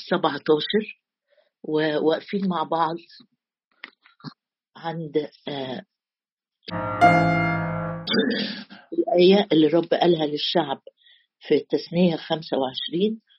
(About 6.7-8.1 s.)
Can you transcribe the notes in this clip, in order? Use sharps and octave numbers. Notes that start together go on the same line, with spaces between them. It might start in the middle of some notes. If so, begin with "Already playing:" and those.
Already playing: A#1 G#2 F3
A1 G#2 E3 F5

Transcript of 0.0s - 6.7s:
17 وواقفين مع بعض عند آه